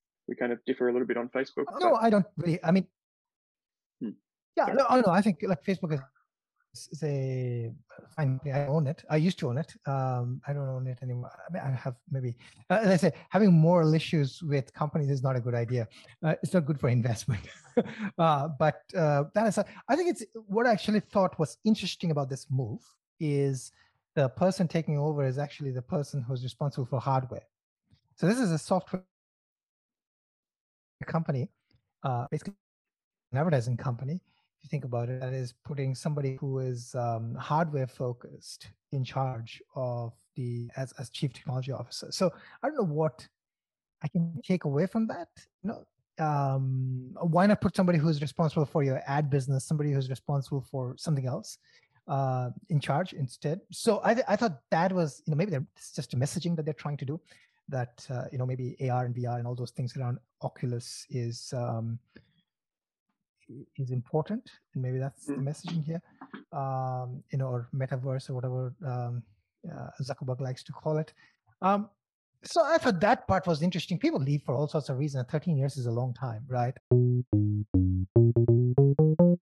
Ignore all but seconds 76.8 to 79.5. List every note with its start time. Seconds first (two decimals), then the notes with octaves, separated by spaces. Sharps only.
76.91 B2
77.33 G#2
77.74 F#2
78.16 A#2
78.36 A#2
78.48 A#2
78.58 B2
78.78 C#3
78.99 D#3
79.19 F3